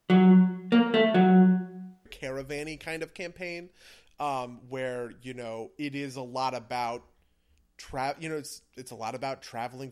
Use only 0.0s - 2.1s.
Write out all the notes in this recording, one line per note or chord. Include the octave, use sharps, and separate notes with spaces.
F#3
A#3
A3
F#3